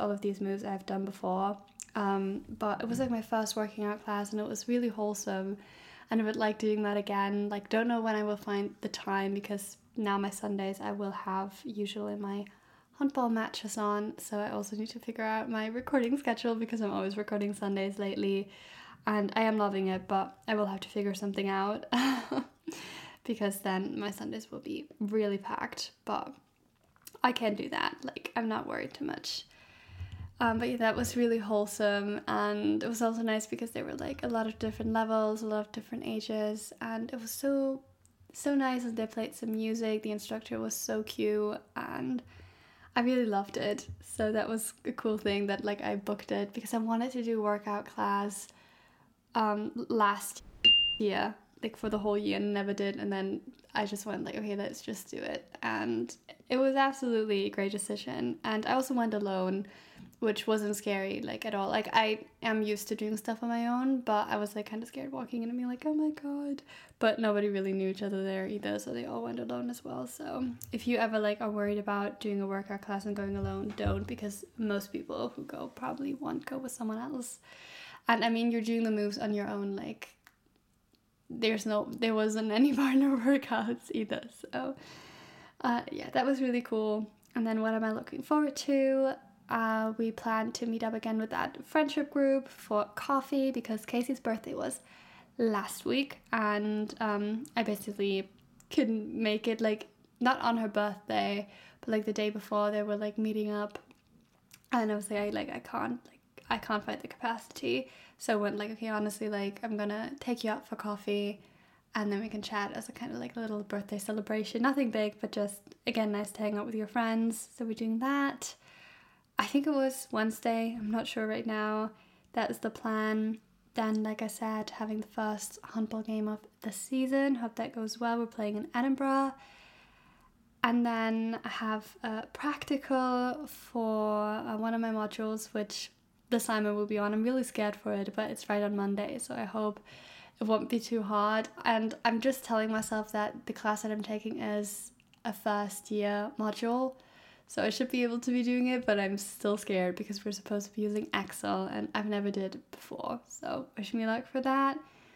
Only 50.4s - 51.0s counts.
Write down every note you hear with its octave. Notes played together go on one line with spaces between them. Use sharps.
F7